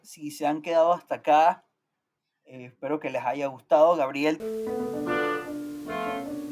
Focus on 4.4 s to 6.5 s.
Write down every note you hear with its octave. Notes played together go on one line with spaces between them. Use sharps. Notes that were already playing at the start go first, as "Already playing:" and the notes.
Already playing: A3
B3
B3
D4
D3 F#3 B3 D4 F4
D4
F3 A3 B3 F4
C#4
D4